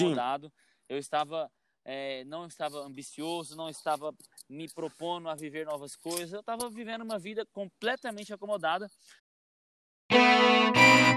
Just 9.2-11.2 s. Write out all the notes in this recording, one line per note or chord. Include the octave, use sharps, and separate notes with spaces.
A3 B3
B2 C4 D#4 B5 D7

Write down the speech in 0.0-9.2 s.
acomodado, eu estava é, não estava ambicioso, não estava me propondo a viver novas coisas. Eu estava vivendo uma vida completamente acomodada.